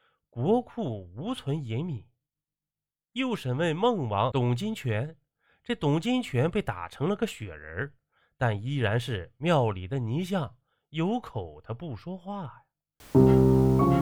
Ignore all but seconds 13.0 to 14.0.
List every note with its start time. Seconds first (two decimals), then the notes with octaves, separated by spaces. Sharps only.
13.15 C2 C3 G3
13.79 C#3 F3 C#6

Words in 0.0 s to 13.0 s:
：“国库无存银米。”又审问孟王董金泉，这董金泉被打成了个雪人但依然是庙里的泥像，有口他不说话呀。